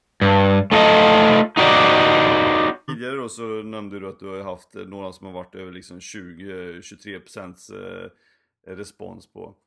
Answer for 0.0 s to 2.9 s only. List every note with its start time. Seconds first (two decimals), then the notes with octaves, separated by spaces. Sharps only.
0.21 G2
0.72 A3 D#4 F4 A4 D#5
1.57 D#4 F#4 G4 D5